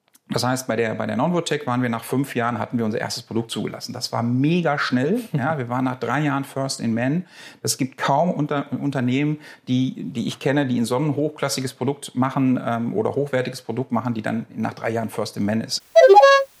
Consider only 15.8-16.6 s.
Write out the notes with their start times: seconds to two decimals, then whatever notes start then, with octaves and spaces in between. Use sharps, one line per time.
15.95 E5
16.02 C5
16.08 G4
16.15 G#5
16.21 C#5